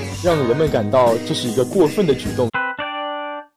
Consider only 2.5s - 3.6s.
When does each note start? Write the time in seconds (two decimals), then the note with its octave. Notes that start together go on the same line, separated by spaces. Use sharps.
2.54 C4 B4
2.79 D4 D5 G5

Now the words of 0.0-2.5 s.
让人们感到这是一个过分的举动。